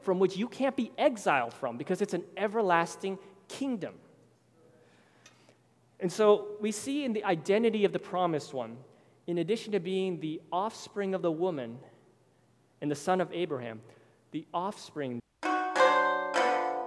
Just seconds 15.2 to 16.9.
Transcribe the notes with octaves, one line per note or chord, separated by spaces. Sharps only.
D#4 F#4
F#3 D4 G#4 C5
D3 F3 B3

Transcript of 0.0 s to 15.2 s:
from which you can't be exiled from because it's an everlasting kingdom. And so we see in the identity of the promised one, in addition to being the offspring of the woman and the son of Abraham, the offspring,